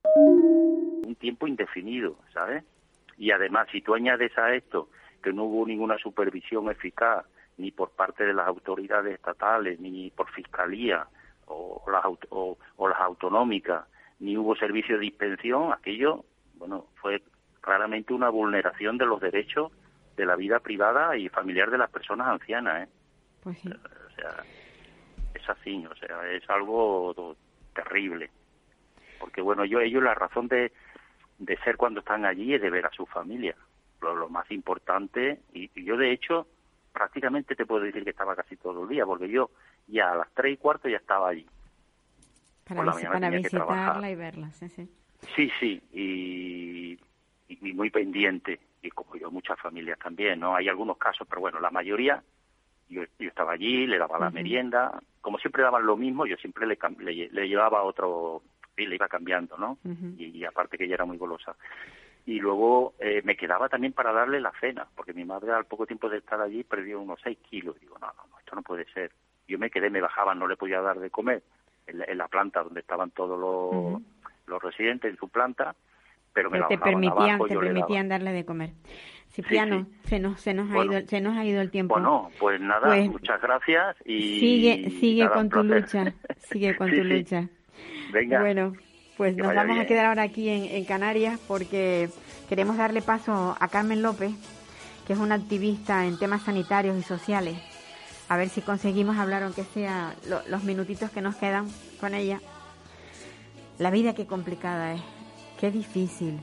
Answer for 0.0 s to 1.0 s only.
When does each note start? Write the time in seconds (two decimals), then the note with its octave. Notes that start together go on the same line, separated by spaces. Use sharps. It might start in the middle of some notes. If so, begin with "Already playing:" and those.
0.05 D#5
0.16 D4
0.27 F4
0.38 E4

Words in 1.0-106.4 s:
un tiempo indefinido, ¿sabes? Y además, si tú añades a esto que no hubo ninguna supervisión eficaz, ni por parte de las autoridades estatales, ni por fiscalía o las, o, o las autonómicas, ni hubo servicio de dispensión, aquello, bueno, fue claramente una vulneración de los derechos de la vida privada y familiar de las personas ancianas, ¿eh? Pues sí. O sea, es así, o sea, es algo terrible. Porque bueno, yo ellos la razón de, de ser cuando están allí es de ver a su familia, lo, lo más importante. Y, y yo de hecho prácticamente te puedo decir que estaba casi todo el día, porque yo ya a las tres y cuarto ya estaba allí. Para, por la visi- mañana para tenía que trabajar. visitarla y verla, sí, sí. Sí, sí, y, y muy pendiente, y como yo, muchas familias también, ¿no? Hay algunos casos, pero bueno, la mayoría, yo, yo estaba allí, le daba la merienda, como siempre daban lo mismo, yo siempre le, le, le llevaba otro, y le iba cambiando, ¿no? Y, y aparte que ella era muy golosa. Y luego eh, me quedaba también para darle la cena, porque mi madre al poco tiempo de estar allí perdió unos seis kilos. Digo, no, no, no, esto no puede ser. Yo me quedé, me bajaban, no le podía dar de comer en la, en la planta donde estaban todos los, los residentes en su planta, pero me te permitían, abajo, te permitían darle de comer. Cipriano, se nos, se nos Bueno. ha ido, se nos ha ido el tiempo. Bueno, pues nada, Pues, muchas gracias y sigue, sigue nada, con tu lucha, sigue con Sí, tu lucha. Venga, Bueno, pues nos vamos a quedar ahora aquí en, en Canarias porque queremos darle paso a Carmen López, que es una activista en temas sanitarios y sociales. A ver si conseguimos hablar, aunque sea lo- los minutitos que nos quedan con ella. La vida qué complicada es, qué difícil